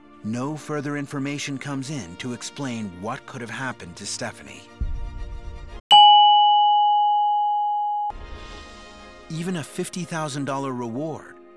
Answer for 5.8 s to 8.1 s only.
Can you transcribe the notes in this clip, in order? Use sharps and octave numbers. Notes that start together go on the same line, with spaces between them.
G#5 F#7